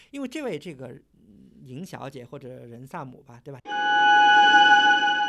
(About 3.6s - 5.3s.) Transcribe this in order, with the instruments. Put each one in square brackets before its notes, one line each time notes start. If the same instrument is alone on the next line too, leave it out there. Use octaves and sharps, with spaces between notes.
[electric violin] G#5 F#6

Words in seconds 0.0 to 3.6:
因为这位这个嗯尹小姐或者任萨姆吧，对吧？